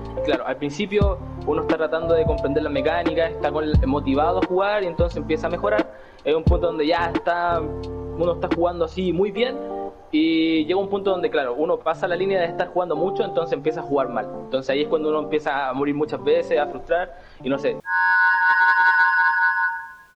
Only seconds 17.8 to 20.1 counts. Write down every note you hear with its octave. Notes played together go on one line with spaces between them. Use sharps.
A#5 C6 F#6 G#6